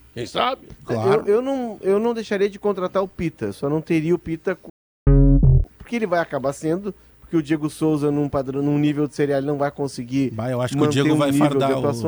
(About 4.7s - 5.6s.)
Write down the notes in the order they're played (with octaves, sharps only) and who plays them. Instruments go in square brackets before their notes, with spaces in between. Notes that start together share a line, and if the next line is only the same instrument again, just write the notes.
[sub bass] F1 [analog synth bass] C#3
[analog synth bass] D#1 [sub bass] C3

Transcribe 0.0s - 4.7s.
Quem sabe? Claro. Eu, eu, não, eu não deixaria de contratar o Pita, só não teria o Pita,